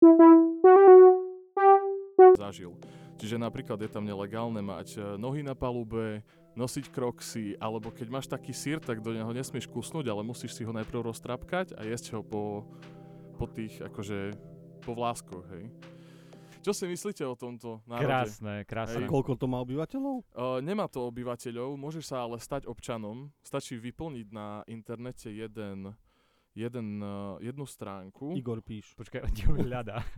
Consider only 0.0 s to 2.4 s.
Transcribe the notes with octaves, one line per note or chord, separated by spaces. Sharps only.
E4
E4
F#4
G4
F#4
G4
F#4